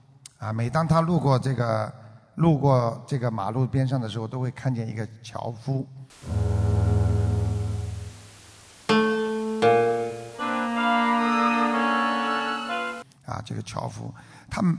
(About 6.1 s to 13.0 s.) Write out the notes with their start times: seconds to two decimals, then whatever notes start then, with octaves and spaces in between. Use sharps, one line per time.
6.24 E2 G#2
8.89 A3
9.62 A#2
10.39 A#3 C4 D4 B4
10.76 D4 F5 B5
11.20 D3 A4 D#6 E6
11.73 C#4 E6 F#6
12.69 F4 B4 F5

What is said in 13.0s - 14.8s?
啊，这个樵夫，他